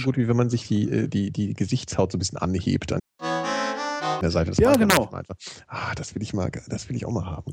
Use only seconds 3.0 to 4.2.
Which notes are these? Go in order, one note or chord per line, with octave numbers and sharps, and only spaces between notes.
E3 B3 C#5
A3 C4 C#4
D4
D#3 F#4 C5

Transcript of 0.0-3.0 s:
gut, wie wenn man sich die, äh, die, die Gesichtshaut so ein bisschen anhebt an